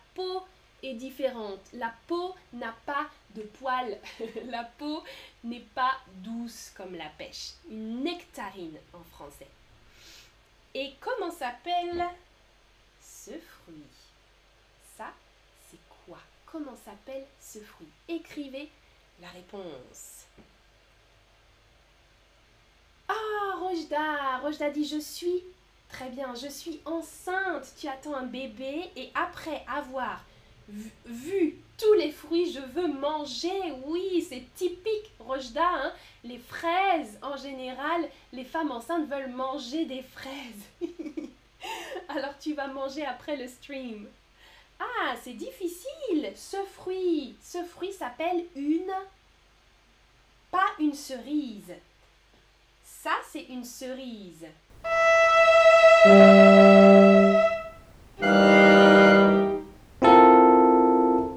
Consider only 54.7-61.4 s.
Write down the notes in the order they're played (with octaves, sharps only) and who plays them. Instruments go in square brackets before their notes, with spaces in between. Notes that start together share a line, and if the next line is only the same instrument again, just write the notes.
[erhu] E5
[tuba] G3
[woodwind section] D#2 E3 G3 [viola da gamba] D#4 G4 [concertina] F5 F#6
[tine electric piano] C4 E4 F4 A4 A#4